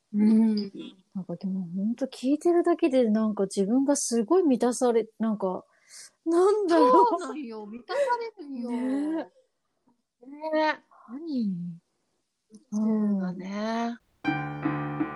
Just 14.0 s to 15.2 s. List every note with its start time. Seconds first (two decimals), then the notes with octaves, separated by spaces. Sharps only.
14.24 D2 D3 G5
14.62 D2 D3
15.00 D3